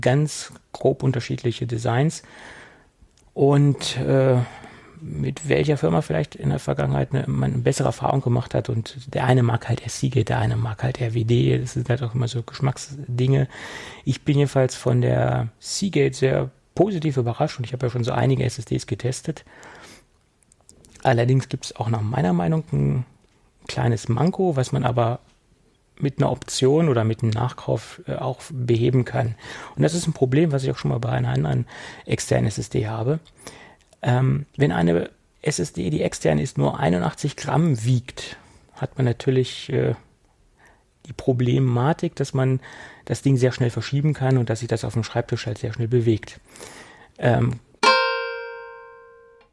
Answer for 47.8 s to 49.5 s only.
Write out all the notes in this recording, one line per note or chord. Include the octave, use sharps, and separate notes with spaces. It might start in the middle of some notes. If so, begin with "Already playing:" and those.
A#4 C5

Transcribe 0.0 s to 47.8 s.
ganz grob unterschiedliche Designs. Und äh, mit welcher Firma vielleicht in der Vergangenheit eine, man eine bessere Erfahrung gemacht hat. Und der eine mag halt eher Seagate, der eine mag halt eher WD. Das sind halt auch immer so Geschmacksdinge. Ich bin jedenfalls von der Seagate sehr positiv überrascht und ich habe ja schon so einige SSDs getestet. Allerdings gibt es auch nach meiner Meinung ein kleines Manko, was man aber mit einer Option oder mit einem Nachkauf äh, auch beheben kann. Und das ist ein Problem, was ich auch schon mal bei einer anderen externen SSD habe. Ähm, wenn eine SSD, die extern ist, nur 81 Gramm wiegt, hat man natürlich äh, die Problematik, dass man das Ding sehr schnell verschieben kann und dass sich das auf dem Schreibtisch halt sehr schnell bewegt. Ähm,